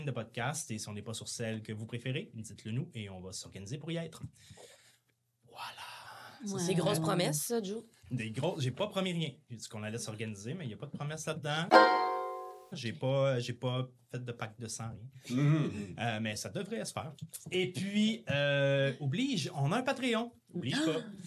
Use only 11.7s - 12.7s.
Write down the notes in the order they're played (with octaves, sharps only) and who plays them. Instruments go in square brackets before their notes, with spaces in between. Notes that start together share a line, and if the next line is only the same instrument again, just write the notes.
[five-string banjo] F#4 G#4 A#4 C5